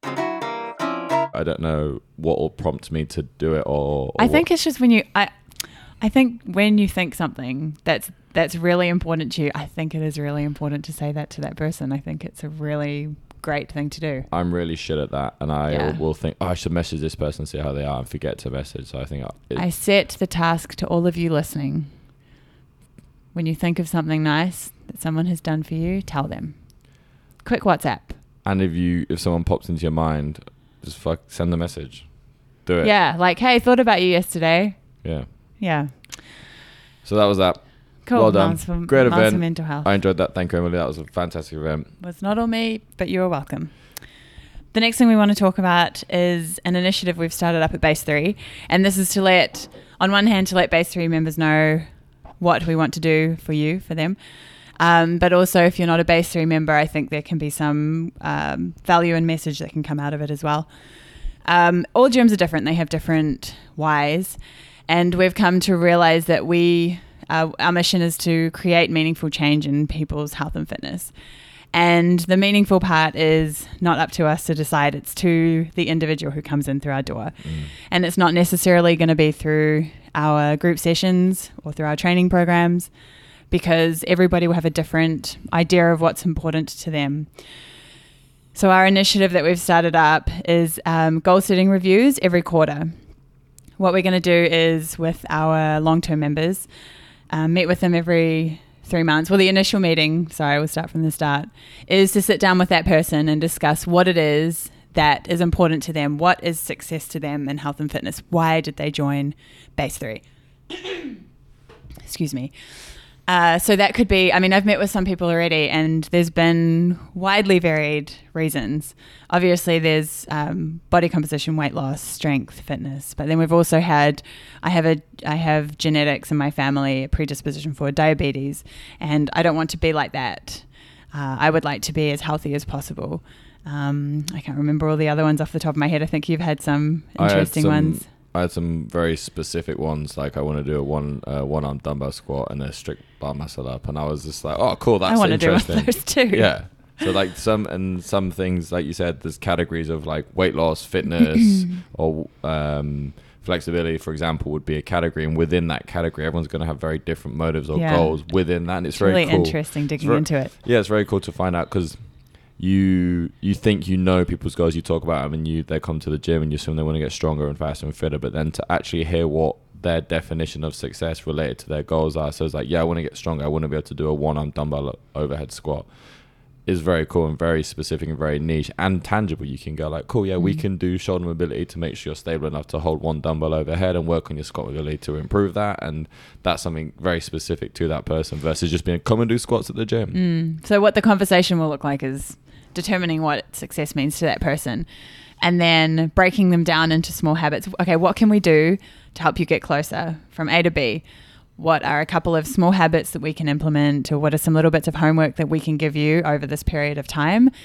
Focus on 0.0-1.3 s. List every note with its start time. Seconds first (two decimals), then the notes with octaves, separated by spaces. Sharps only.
0.03 C#3 F3 F#3 G#3 C4
0.16 F#3 E4 F#4
0.42 E3 G3 A#3
0.79 F3 C4 C#4 E4 D5
1.09 C#3 E4 A#4 C5 E5 A#5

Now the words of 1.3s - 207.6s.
I don't know what will prompt me to do it, or, or I think what- it's just when you I I think when you think something that's that's really important to you, I think it is really important to say that to that person. I think it's a really great thing to do. I'm really shit at that, and I Yeah. will think oh, I should message this person and see how they are, and forget to message. So I think I, it, I set the task to all of you listening. When you think of something nice that someone has done for you, tell them. Quick WhatsApp. And if you if someone pops into your mind, just fuck send the message, do it. Yeah, like, hey, thought about you yesterday. yeah. Yeah. So that was that. Cool. Well done. For, Great event. mental health. I enjoyed that. Thank you, Emily. That was a fantastic event. was not all me, but you are welcome. The next thing we want to talk about is an initiative we've started up at Base 3. And this is to let, on one hand, to let Base 3 members know what we want to do for you, for them. Um, but also, if you're not a Base 3 member, I think there can be some um, value and message that can come out of it as well. Um, all gyms are different, they have different whys. And we've come to realize that we, uh, our mission is to create meaningful change in people's health and fitness. And the meaningful part is not up to us to decide, it's to the individual who comes in through our door. And it's not necessarily going to be through our group sessions or through our training programs, because everybody will have a different idea of what's important to them. So, our initiative that we've started up is um, goal setting reviews every quarter. What we're going to do is with our long term members, um, meet with them every three months. Well, the initial meeting, sorry, we'll start from the start, is to sit down with that person and discuss what it is that is important to them. What is success to them in health and fitness? Why did they join Base 3? Excuse me. Uh, so that could be, I mean, I've met with some people already, and there's been widely varied reasons. Obviously, there's um, body composition, weight loss, strength, fitness, but then we've also had, I have a, I have genetics in my family, a predisposition for diabetes, and I don't want to be like that. Uh, I would like to be as healthy as possible. Um, I can't remember all the other ones off the top of my head. I think you've had some interesting some- ones. I had some very specific ones, like I want to do a one uh, one arm dumbbell squat and a strict bar muscle up, and I was just like, oh, cool, that's I want to do one of interesting. those too. yeah. So like some and some things, like you said, there's categories of like weight loss, fitness, or um, flexibility, for example, would be a category, and within that category, everyone's going to have very different motives or Yeah. goals within that, and it's It's very really cool. interesting digging very- into it. Yeah, it's very cool to find out because you you think you know people's goals. You talk about them, and you they come to the gym and you assume they want to get stronger and faster and fitter. But then to actually hear what their definition of success related to their goals are, so it's like, yeah, I want to get stronger. I want to be able to do a one arm dumbbell overhead squat. Is very cool and very specific and very niche and tangible. You can go like, cool, yeah, we Mm. can do shoulder mobility to make sure you're stable enough to hold one dumbbell overhead and work on your squat mobility to improve that. And that's something very specific to that person versus just being come and do squats at the gym. Mm. So, what the conversation will look like is determining what success means to that person and then breaking them down into small habits. Okay, what can we do to help you get closer from A to B? What are a couple of small habits that we can implement, or what are some little bits of homework that we can give you over this period of time